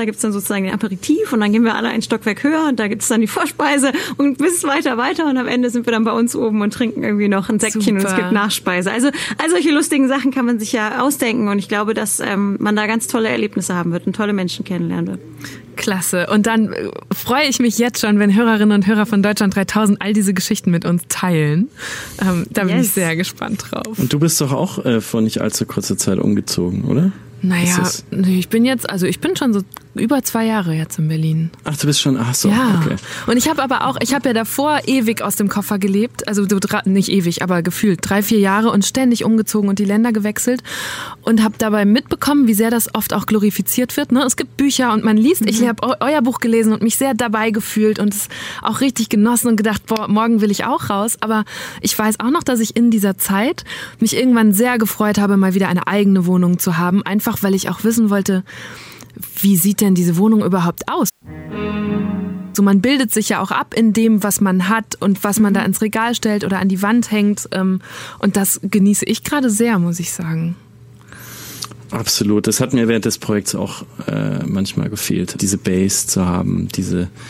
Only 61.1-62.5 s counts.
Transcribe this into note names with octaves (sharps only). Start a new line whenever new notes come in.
E2 D#3
E2 D#3 G#3
F#2 D#3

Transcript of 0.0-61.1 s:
Da gibt's dann sozusagen den Aperitif und dann gehen wir alle ein Stockwerk höher und da gibt's dann die Vorspeise und bis weiter weiter und am Ende sind wir dann bei uns oben und trinken irgendwie noch ein Säckchen Super. und es gibt Nachspeise. Also all solche lustigen Sachen kann man sich ja ausdenken und ich glaube, dass ähm, man da ganz tolle Erlebnisse haben wird und tolle Menschen kennenlernen wird. Klasse. Und dann äh, freue ich mich jetzt schon, wenn Hörerinnen und Hörer von Deutschland 3000 all diese Geschichten mit uns teilen. Ähm, da yes. bin ich sehr gespannt drauf. Und du bist doch auch äh, vor nicht allzu kurzer Zeit umgezogen, oder? Naja, ich bin jetzt, also ich bin schon so über zwei Jahre jetzt in Berlin. Ach, du bist schon, ach so, ja. okay. Und ich habe aber auch, ich habe ja davor ewig aus dem Koffer gelebt, also so, nicht ewig, aber gefühlt drei, vier Jahre und ständig umgezogen und die Länder gewechselt und habe dabei mitbekommen, wie sehr das oft auch glorifiziert wird. Ne? Es gibt Bücher und man liest. Mhm. Ich habe euer Buch gelesen und mich sehr dabei gefühlt und es auch richtig genossen und gedacht, boah, morgen will ich auch raus. Aber ich weiß auch noch, dass ich in dieser Zeit mich irgendwann sehr gefreut habe, mal wieder eine eigene Wohnung zu haben, einfach weil ich auch wissen wollte, wie sieht denn diese Wohnung überhaupt aus?